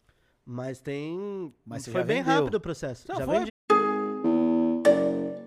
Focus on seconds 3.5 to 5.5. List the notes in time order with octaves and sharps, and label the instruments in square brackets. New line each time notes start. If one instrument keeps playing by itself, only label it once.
[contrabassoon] G#1 [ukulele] G#4
[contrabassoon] E2
[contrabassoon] F#1 [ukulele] D5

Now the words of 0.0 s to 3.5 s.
Mas tem. Mas você foi já bem vendeu. rápido o processo. Não, já foi, vendi.